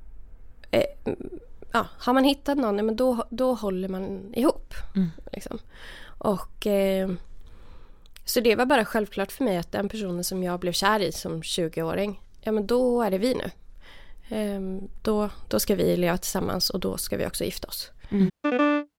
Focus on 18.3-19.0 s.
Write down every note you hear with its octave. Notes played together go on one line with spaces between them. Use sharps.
D4
B3
D4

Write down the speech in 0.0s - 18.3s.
eh, ja, Har man hittat någon, nej, men då, då håller man ihop. Liksom. Och eh, Så det var bara självklart för mig att den personen som jag blev kär i som 20-åring Ja men då är det vi nu. Ehm, då, då ska vi leva tillsammans och då ska vi också gifta oss.